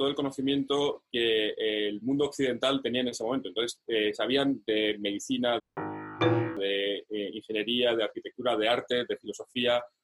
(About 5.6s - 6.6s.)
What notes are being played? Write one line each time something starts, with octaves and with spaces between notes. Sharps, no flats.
G#1
G#1 A#2 E4 B4